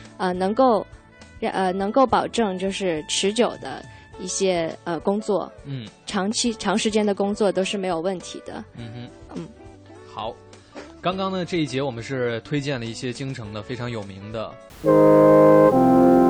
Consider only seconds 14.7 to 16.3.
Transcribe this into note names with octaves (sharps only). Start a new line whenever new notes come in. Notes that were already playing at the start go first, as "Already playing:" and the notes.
D#3 G#3 D#4 G#4 C5
C2 C3 F3 C4 F4